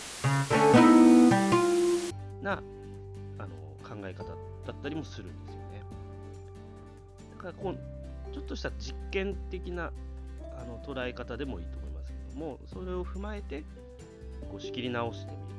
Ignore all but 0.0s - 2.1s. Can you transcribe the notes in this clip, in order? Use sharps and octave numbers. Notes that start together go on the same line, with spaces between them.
C#3
D3 A3 C#4
B3 D#4 E4
G3
F4